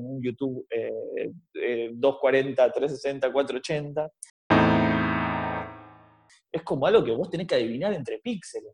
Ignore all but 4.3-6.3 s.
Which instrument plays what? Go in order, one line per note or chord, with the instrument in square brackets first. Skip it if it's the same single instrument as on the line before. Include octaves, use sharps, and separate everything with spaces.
[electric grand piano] E2 A2 C4 D#4 E4